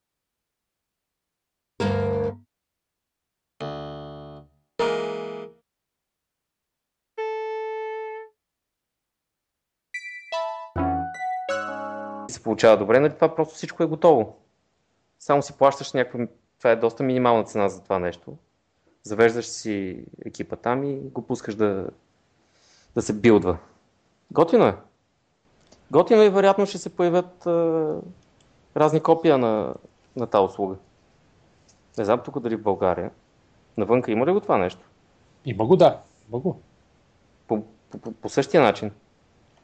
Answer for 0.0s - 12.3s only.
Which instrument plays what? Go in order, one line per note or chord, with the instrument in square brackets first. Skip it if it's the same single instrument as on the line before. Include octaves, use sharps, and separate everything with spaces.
[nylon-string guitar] D2 G2 A#3 A#4
[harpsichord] D2
[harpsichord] E3 G#3 A#3 [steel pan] A#4
[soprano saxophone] A4
[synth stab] B6 D7
E5 A5 B5
[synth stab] F2 E3 C#4 [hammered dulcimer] F#5
[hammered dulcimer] F#5 [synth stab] B6
[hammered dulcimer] G#2 [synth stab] C#5 E6 F#6
[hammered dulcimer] C#4